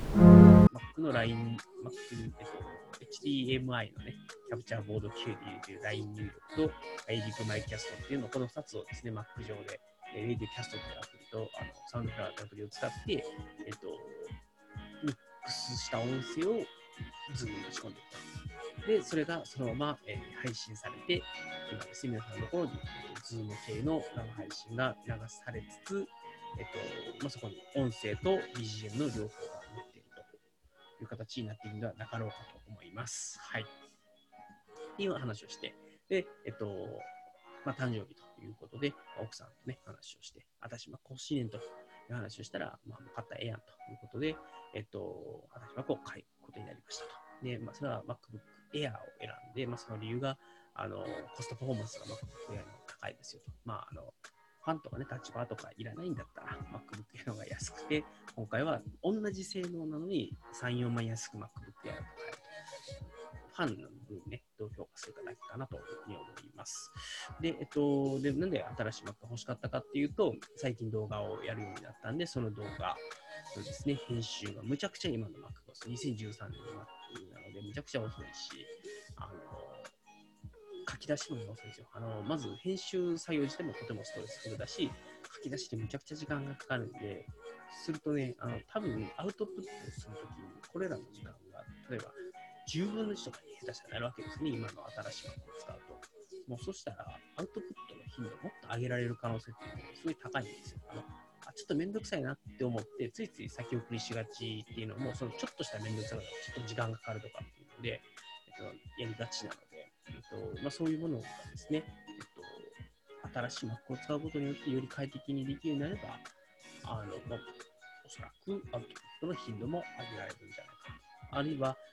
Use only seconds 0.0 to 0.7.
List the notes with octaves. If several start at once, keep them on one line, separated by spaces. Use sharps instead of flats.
G2 F3 G#3